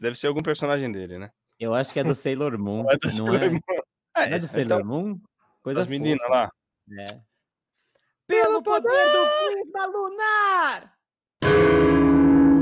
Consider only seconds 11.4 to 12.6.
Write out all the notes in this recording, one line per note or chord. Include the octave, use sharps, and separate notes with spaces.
D#2 C#3 E3